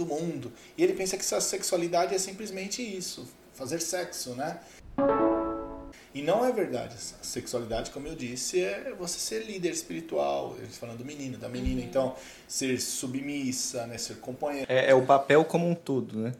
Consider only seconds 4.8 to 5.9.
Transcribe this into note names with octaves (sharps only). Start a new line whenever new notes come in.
C#4
A4
E4